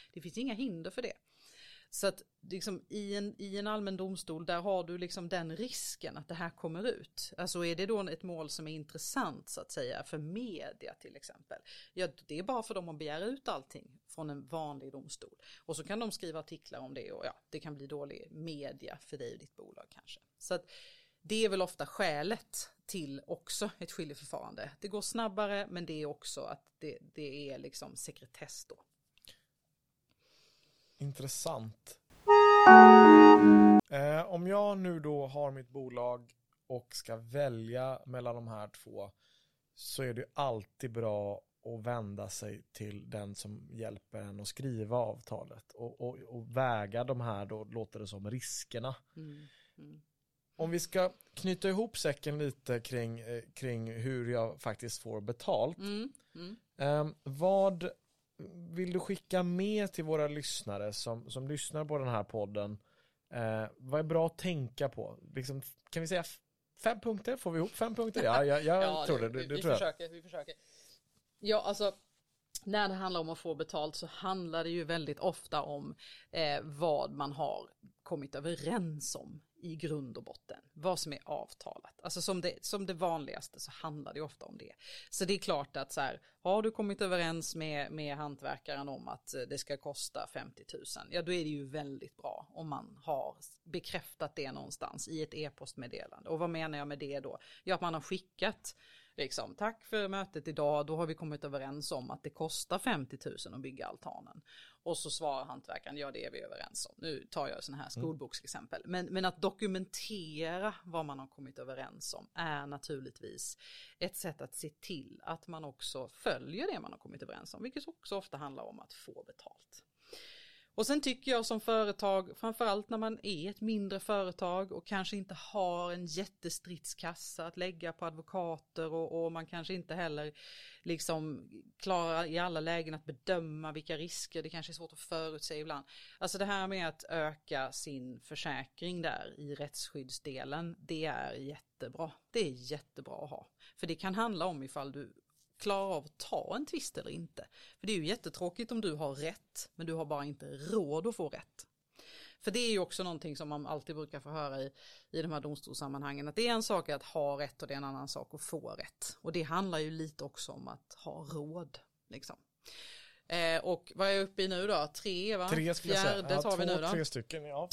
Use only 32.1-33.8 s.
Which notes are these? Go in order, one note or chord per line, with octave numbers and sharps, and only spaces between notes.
G#4 A#5
A3 F#4
D#4
G#3 D#4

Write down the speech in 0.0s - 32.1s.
Det finns inga hinder för det. Så att liksom, i, en, i en allmän domstol där har du liksom den risken att det här kommer ut. Alltså är det då ett mål som är intressant så att säga för media till exempel. Ja det är bara för dem att begära ut allting från en vanlig domstol. Och så kan de skriva artiklar om det och ja det kan bli dålig media för dig och ditt bolag kanske. Så att det är väl ofta skälet till också ett skiljeförfarande. Det går snabbare men det är också att det, det är liksom sekretess då. Intressant.